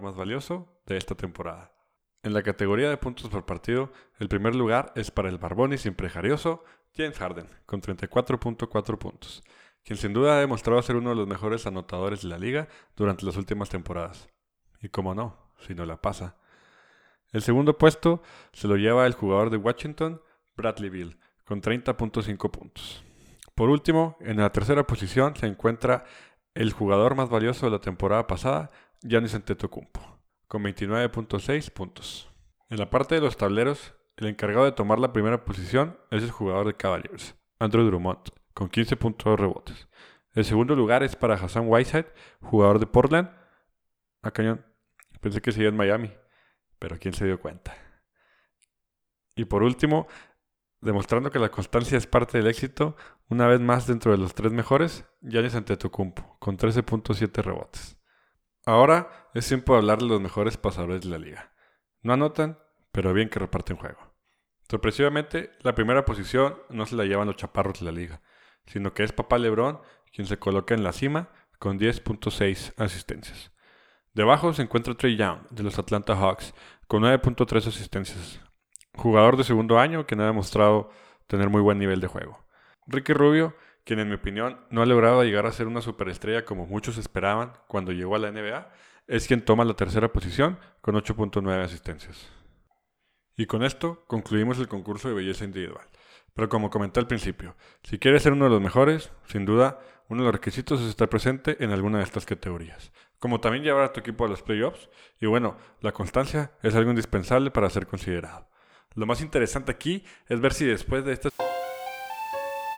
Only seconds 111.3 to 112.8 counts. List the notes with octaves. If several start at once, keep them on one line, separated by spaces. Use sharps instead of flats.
C5 F5
F#5
G5
A5
C#5